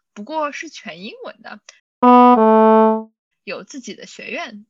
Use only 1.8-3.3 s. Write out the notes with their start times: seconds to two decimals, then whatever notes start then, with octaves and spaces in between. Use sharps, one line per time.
2.03 B3
2.37 A3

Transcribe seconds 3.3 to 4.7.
有自己的学院。